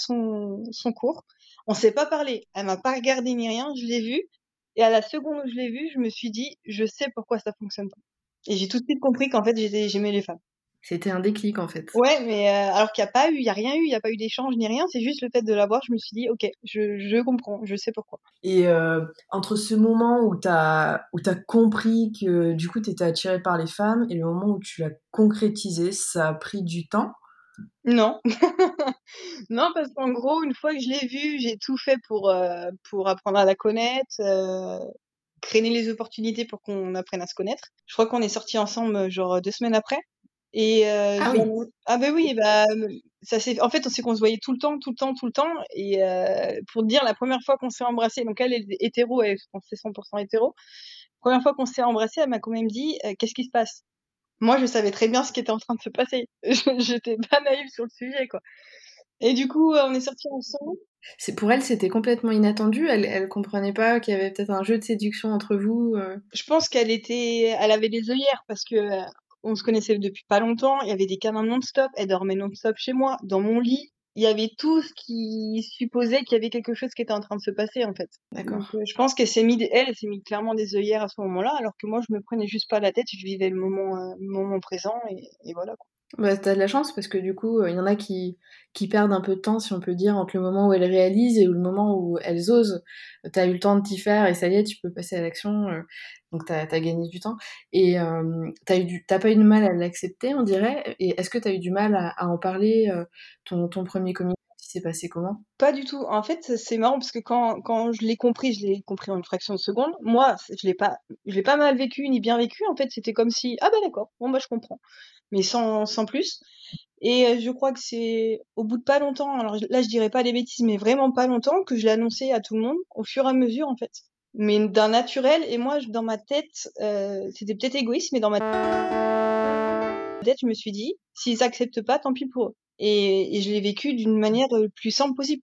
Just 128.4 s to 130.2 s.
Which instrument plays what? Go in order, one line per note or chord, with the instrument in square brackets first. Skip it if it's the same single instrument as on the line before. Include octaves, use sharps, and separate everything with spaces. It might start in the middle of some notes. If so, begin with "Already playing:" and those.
Already playing: [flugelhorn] A3
[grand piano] F#4
E4
F#4
[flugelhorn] A3 [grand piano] E4
[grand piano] C#4
D4
E4
A4
G4